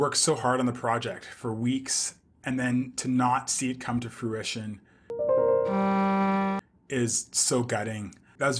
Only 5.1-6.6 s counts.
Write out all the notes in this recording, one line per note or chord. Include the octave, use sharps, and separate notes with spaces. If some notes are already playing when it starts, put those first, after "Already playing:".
Already playing: A#4
D5
C5
A#4
C5
G3